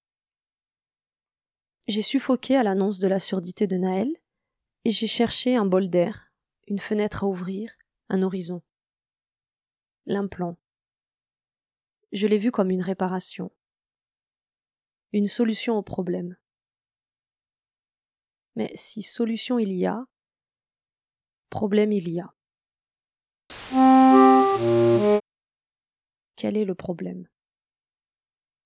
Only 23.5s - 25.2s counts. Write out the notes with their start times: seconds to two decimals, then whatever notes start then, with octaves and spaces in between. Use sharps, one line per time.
23.73 C4
24.13 G4
24.54 A#2
24.95 G#3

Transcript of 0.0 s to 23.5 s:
J'ai suffoqué à l'annonce de la surdité de Naël, et j'ai cherché un bol d'air, une fenêtre à ouvrir, un horizon. L'implant. Je l'ai vu comme une réparation, une solution au problème. Mais si solution il y a, problème il y a.